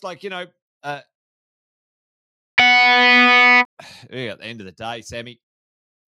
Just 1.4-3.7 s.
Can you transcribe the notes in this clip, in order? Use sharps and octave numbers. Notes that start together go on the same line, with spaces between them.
B3 F#5